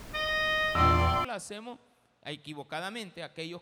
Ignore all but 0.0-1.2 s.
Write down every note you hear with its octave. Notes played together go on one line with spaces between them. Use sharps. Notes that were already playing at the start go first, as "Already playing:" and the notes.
D#5
A#1 E2 D5 C6 E6